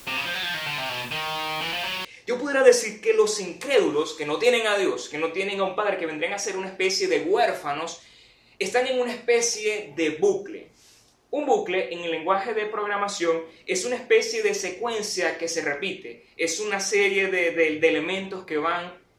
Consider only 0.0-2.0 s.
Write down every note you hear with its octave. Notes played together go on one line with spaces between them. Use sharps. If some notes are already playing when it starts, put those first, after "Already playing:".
C3
C#3
F3
F#3
F3
D#3
D3
C3
B2
D#3
E3
F3
F#3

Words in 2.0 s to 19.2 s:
Yo pudiera decir que los incrédulos que no tienen a Dios, que no tienen a un padre, que vendrían a ser una especie de huérfanos, están en una especie de bucle. Un bucle en el lenguaje de programación es una especie de secuencia que se repite. Es una serie de, de elementos que van